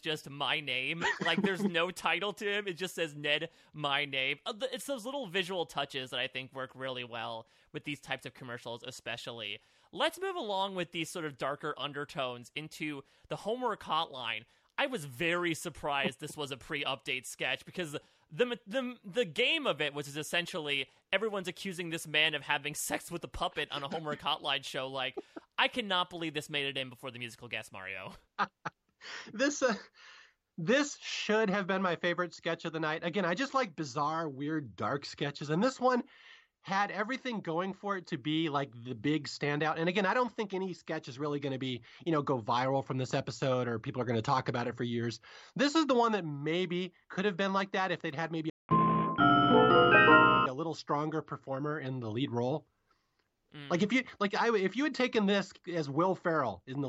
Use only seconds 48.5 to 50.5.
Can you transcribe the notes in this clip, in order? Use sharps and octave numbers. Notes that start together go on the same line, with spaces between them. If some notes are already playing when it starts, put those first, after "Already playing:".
C2 E3 A3 C6
B1 C#3 D4 F5 E6 F6
B3 A4
F4 B4 F5 D#6
G#4 D#5 G6 D#7 E7
D#4 A#4 C6 F6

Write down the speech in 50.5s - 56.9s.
a little stronger performer in the lead role. Mm. Like if you like I if you had taken this as Will Ferrell in the